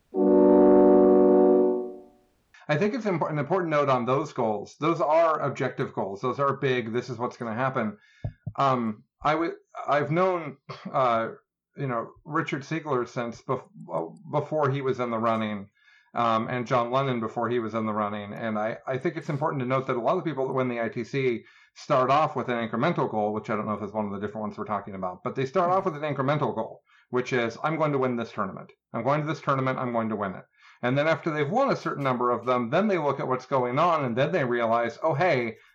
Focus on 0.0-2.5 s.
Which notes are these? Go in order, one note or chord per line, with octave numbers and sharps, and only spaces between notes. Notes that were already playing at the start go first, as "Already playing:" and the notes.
G3 A#3 B3 D4 F#4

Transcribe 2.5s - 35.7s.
I think it's impor- an important note on those goals. Those are objective goals. Those are big. This is what's going to happen. Um, I would. I've known, uh, you know, Richard Siegler since bef- before he was in the running, um, and John Lennon before he was in the running. And I, I think it's important to note that a lot of people that win the ITC start off with an incremental goal, which I don't know if is one of the different ones we're talking about, but they start off with an incremental goal, which is I'm going to win this tournament. I'm going to this tournament. I'm going to win it. And then after they've won a certain number of them, then they look at what's going on and then they realize, oh, hey,